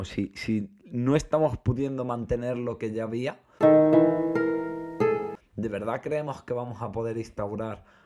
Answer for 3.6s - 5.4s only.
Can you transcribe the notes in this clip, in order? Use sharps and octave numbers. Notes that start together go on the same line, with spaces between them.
D#3 A4
E3
A#4
G#4 A4